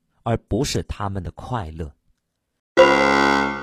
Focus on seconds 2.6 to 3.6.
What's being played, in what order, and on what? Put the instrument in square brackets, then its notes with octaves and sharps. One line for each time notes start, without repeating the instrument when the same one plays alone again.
[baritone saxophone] C#2 [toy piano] F4 C5 B5